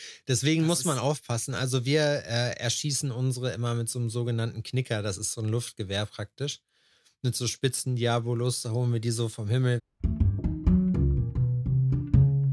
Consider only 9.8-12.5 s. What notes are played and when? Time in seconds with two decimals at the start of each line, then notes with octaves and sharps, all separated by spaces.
10.04 A3
10.20 G2
10.44 D#4
10.67 F#3
10.94 C#2
11.17 A#2
11.35 B2
11.66 C3
11.92 D4
12.14 C#3